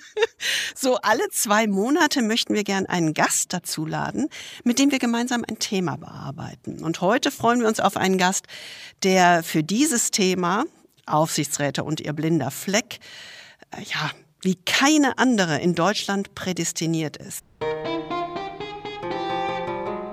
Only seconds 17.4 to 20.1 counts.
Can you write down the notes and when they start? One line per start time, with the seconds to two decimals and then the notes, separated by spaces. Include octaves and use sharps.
17.61 D#3 A#4
17.86 E4
18.11 F4
18.37 G4
18.61 G#4
18.86 G#4
19.03 F3
19.11 E3 G4
19.29 F3
19.48 F3
19.67 F3 G3
19.86 F#3 G#3